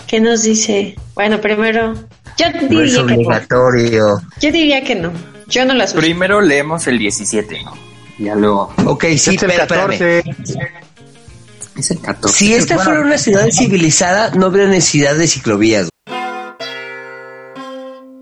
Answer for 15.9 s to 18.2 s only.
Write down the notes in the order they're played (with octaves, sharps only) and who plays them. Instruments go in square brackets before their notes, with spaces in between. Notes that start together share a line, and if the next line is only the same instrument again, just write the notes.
[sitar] G#3 B3 F4
C3 A#4 E5
C4